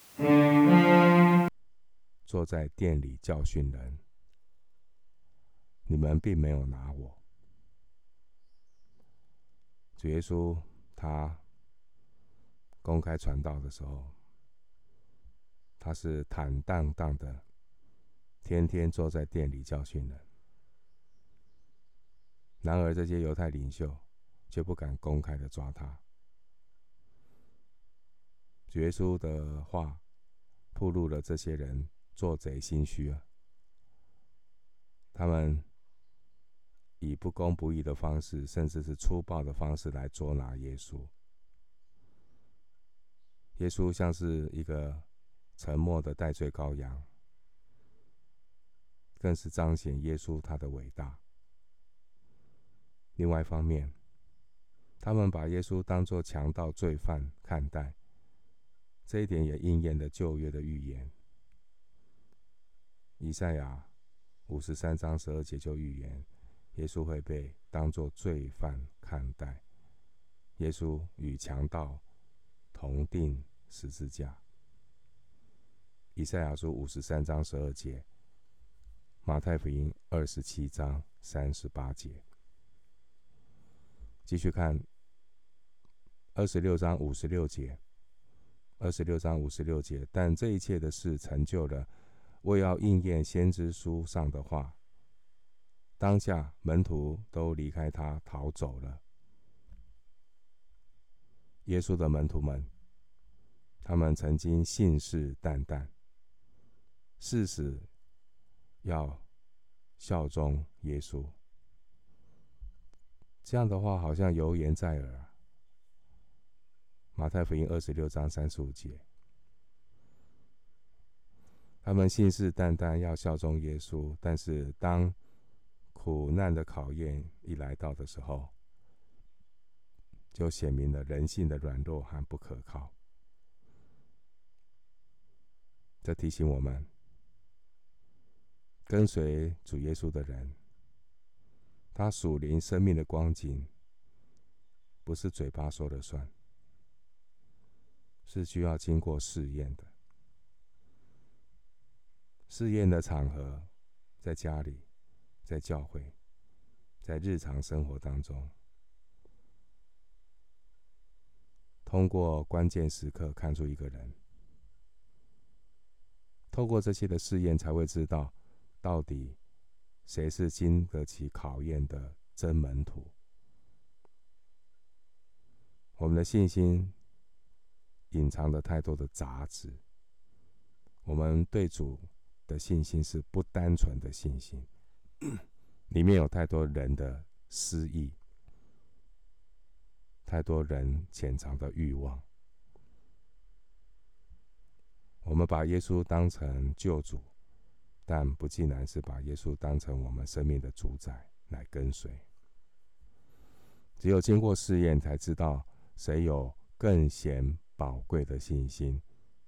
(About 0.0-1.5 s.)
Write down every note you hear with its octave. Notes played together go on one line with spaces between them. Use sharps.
D3
F3